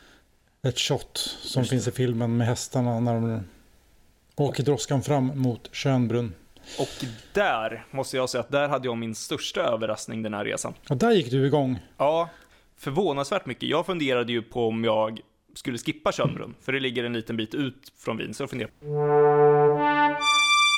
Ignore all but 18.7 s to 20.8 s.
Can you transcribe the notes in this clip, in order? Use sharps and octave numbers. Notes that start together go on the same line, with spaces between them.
D3
D4
D6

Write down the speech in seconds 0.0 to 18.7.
ett shot som Just det. finns i filmen med hästarna när de åker droskan fram mot Schönbrunn. Och där måste jag säga att där hade jag min största överraskning den här resan. Och där gick du igång. Ja, förvånansvärt mycket. Jag funderade ju på om jag skulle skippa Schönbrunn, för det ligger en liten bit ut från Wien, så jag funderade